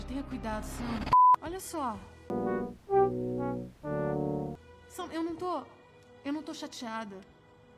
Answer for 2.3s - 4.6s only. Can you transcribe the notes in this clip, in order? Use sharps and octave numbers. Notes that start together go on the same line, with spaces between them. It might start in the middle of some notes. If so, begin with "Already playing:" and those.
Already playing: A#1 A#2 G3 B3
F#4
B1 B2 F#3 B3 G4
C#4
D2 D3 F#3 A#3 D4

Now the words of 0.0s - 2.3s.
Tenha cuidado, Sam. Olha só,